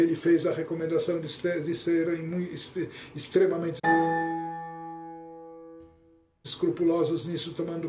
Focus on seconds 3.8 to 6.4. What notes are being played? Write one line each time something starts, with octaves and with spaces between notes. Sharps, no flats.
E3 G#5 A6